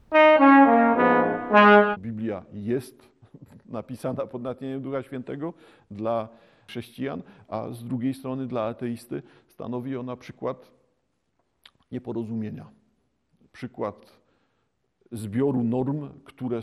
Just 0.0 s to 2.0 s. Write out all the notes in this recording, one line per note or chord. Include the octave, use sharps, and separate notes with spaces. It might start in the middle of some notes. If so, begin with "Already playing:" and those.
D#4
C#4
A#3
A#1 G#2 F3 B3
G#3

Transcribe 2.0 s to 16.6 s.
Biblia jest napisana pod natchnieniem Ducha Świętego dla chrześcijan, a z drugiej strony dla ateisty stanowi ona przykład nieporozumienia, przykład zbioru norm, które